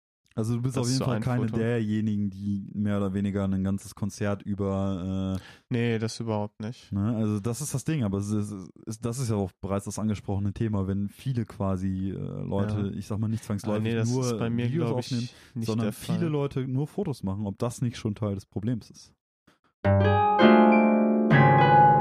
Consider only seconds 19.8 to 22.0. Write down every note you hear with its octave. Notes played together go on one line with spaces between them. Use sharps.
G2
G4 G#4
G#3 A3 D4 F4 F#4 C5
D7
G#1 C#3 C4 C#4 G#6 B6
B4 G#5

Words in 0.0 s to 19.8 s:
Also du bist Das auf jeden Fall ein keine Foto. derjenigen, die mehr oder weniger ein ganzes Konzert über, nee, das überhaupt nicht. äh, ne, also das ist das Ding, aber es ist, ist, das ist ja auch bereits das angesprochene Thema, wenn viele quasi äh, Leute, Ja. ich sag mal nicht Ah, zwangsläufig nee, das nur bei mir Videos aufnehmen, sondern viele Leute nur Fotos machen, ob das nicht schon Teil des Problems ist.